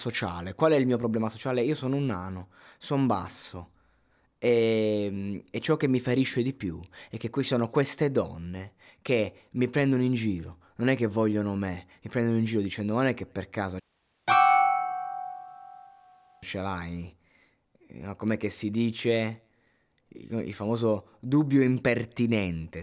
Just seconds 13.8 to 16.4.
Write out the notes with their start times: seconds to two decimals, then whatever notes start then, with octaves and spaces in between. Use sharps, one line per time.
14.28 F#5 G5 C#6 D6 E6 C#7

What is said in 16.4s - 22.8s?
ce l'hai, no, com'è che si dice il famoso dubbio impertinente